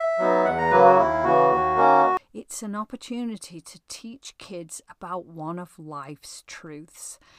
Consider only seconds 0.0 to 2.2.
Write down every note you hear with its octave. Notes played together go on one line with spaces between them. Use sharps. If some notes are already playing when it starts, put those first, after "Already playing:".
Already playing: E5
F#3 B3 D#4
E2 F#5
A#5
C#3 F#3 A#3 B4
F#4
D#2 E4
C#3 E3 F#4
D#2
D#3 A#3 C#4